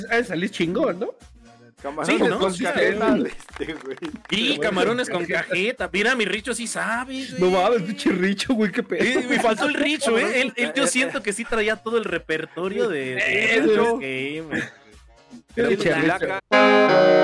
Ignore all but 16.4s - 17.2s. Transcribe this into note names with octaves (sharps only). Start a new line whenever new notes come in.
G#3 C4
D#3 F#3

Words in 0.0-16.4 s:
ha de salir chingón, ¿no? Camarones Sí, ¿no? con Sí, cajeta sí. este, güey. Y camarones con cajeta. Mira, mi Richo sí sabe, güey. No mames, pinche richo, güey, qué pedo. Me faltó el Richo, ¿eh? Él, él- yo siento que sí traía todo el repertorio de, de Gamer. El chilaca,